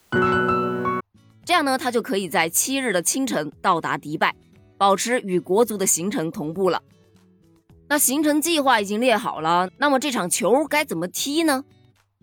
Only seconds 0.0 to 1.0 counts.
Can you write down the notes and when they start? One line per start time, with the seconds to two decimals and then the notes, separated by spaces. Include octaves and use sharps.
0.12 B2 F#3 F#6
0.22 E6
0.32 F#6
0.48 E6
0.85 C#6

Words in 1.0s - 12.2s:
这样呢，他就可以在七日的清晨到达迪拜。保持与国足的行程同步了，那行程计划已经列好了，那么这场球该怎么踢呢？